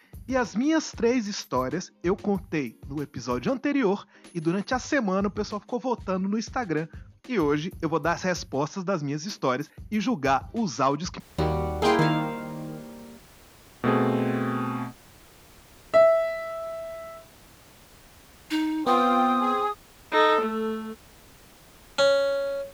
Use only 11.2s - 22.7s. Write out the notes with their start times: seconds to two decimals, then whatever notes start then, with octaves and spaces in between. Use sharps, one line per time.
11.38 D#2 G3 F#4
11.82 A#3 E4 G#4 G5 C6
11.99 D#3 C5 F5
13.84 B2 A3 C4 G#4
15.94 E5
18.51 D#4
18.87 B3 C4 F4 G5 D#6
19.40 G#4
20.12 D#4 A4
20.41 A3
21.99 C#4